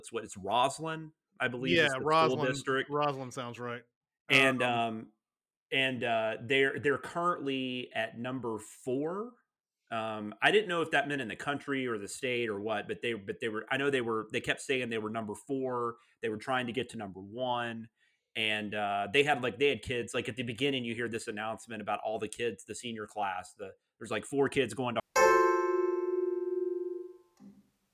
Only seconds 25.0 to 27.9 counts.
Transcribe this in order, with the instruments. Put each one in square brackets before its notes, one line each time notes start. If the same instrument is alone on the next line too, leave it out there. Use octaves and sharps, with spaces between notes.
[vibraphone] F4 F#4 A#4 [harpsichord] A4 C5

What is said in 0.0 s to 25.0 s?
It's what it's Roslyn, I believe. yeah, is the school Roslyn district. Roslyn sounds right. and Um, um and uh they're they're currently at number four um i didn't know if that meant in the country or the state or what but they but they were i know they were they kept saying they were number four they were trying to get to number one and uh they had like they had kids like at the beginning you hear this announcement about all the kids the senior class the there's like four kids going to